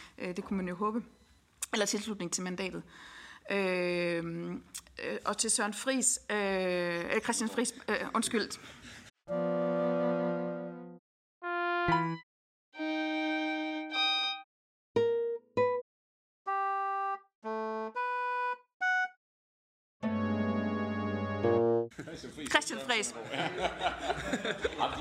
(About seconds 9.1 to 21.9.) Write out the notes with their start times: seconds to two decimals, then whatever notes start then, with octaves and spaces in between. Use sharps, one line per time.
9.29 F3 B3 D5
11.44 F4
11.88 E3 B5 B6
12.77 D#4 G5
13.91 G5 D#6
14.96 A#4
15.57 B4
16.47 G4
17.44 A3
17.95 B4
18.81 F#5
20.03 G2 G#3 A3 B3 C#4 C#5
21.43 A#2 A#3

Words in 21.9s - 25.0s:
Christian Friis. Ja.